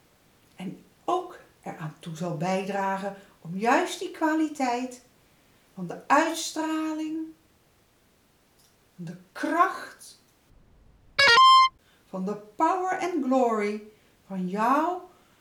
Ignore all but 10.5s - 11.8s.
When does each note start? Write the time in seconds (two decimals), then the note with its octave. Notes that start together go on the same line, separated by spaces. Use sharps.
11.19 C#5
11.28 A#4
11.37 C6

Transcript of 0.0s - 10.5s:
En ook eraan toe zal bijdragen om juist die kwaliteit van de uitstraling, de kracht,